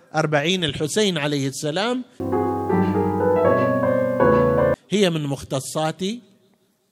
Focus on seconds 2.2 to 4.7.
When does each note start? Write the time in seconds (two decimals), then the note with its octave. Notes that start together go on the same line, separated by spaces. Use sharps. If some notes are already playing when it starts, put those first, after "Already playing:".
Already playing: G2 E3 G3 C4 F#4
2.32 F#4 G#4
2.69 G2 D#3 F#3 G4 A4
2.94 G#4 A#4
3.20 A4 B4
3.36 E5
3.45 B2 G3 C4 C#5 D#5
3.83 C5 D5
4.20 E2 C#3 E3 A3 B4 C#5
4.58 C5 D5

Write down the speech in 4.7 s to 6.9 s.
هي من مختصات